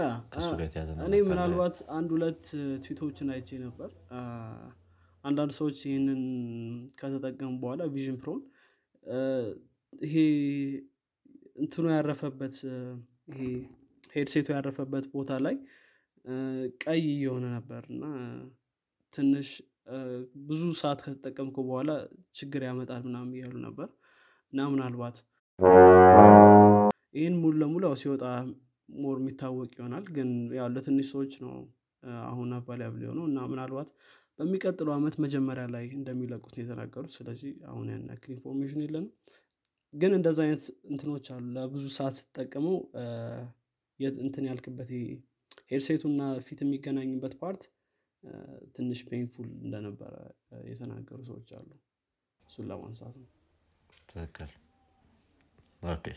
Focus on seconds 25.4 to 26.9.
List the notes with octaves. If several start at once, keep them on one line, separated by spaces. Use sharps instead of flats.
F#2
G#2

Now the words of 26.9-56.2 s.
ይህን ሙሉ ለሙሉ ያው ሲወጣ more የሚታወቅ ይሆናል። ግን ያው ለትንሽ ሰዎች ነው አሁን available የሆነው እና ምናልባት በሚቀጥለው ዓመት መጀመሪያ ላይ እንደሚለቁት ነው የተናገሩት። ስለዚህ አሁን ያን ያክል information የለንም። ግን እንደዚ አይነት እንትኖች አሉ። ለብዙ ሰዓት ስትጠቀመው እንትን ያልክበት headset ኡና ፊት የሚገናኝበት part ትንሽ painful እንደነበረ የተናገሩ ሰዎች አሉ። እሱን ለማንሳት ነው። ትክክል።